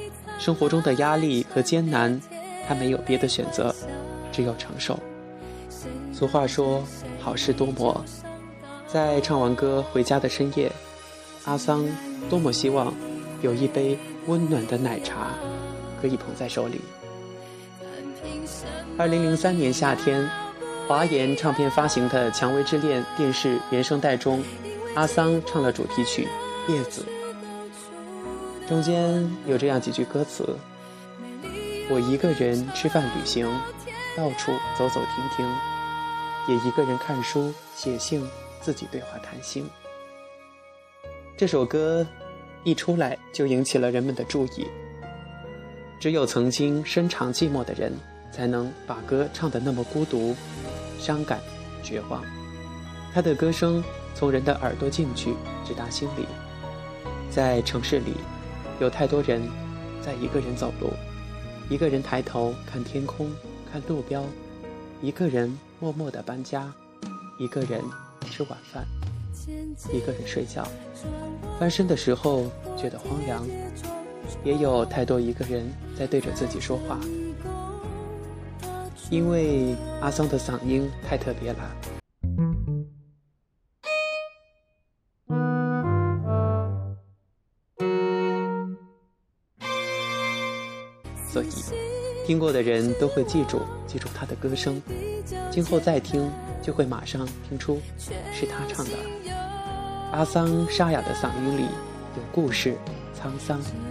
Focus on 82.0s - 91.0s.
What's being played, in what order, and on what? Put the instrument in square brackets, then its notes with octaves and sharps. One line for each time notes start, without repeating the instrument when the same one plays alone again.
[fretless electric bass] F2
E3
G#1
D3
[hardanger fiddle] D#5
[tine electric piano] D#3 [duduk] B3
[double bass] G2 [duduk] F4
[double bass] G2 [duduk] A3
[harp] F#3 [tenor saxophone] F#4 [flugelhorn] A#4
[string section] A#2 C5 C6 D6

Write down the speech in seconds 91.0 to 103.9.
所以听过的人都会记住记住他的歌声，今后再听就会马上听出是他唱的。阿桑沙哑的嗓音里有故事、沧桑，